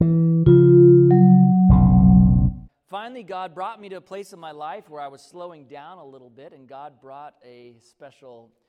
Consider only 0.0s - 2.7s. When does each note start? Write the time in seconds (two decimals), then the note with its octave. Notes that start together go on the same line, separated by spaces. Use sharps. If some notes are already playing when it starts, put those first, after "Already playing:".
0.01 E3
0.46 C#3 F3 F4
1.11 F#3
1.69 F1 B1 C#3